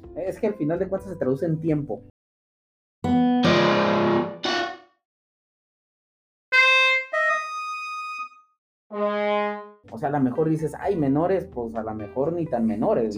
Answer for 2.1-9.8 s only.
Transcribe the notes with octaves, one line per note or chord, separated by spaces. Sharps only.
B3
F3 G#3 D5
F4 F#5
C5
D#5 E5
D#6
G#3